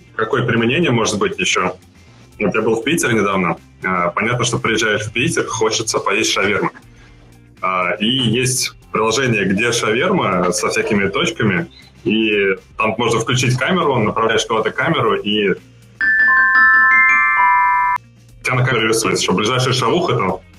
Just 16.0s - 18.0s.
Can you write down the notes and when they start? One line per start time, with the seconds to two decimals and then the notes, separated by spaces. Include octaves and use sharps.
16.01 G6 A6
16.19 A6
16.28 C6
16.37 G6
16.55 E6 A6
16.74 A6
16.82 C6
16.91 C7
17.09 D6 D7
17.37 B5
17.63 G6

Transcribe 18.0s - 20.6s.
тебя на камере рисуется, что ближайшая шавуха, там